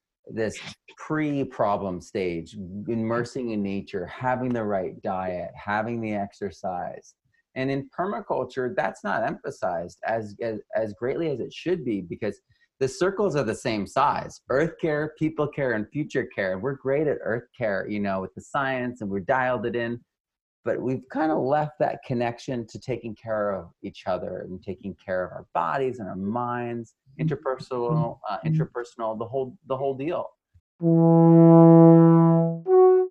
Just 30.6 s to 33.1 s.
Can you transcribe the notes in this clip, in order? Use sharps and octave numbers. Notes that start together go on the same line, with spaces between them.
E3
F#4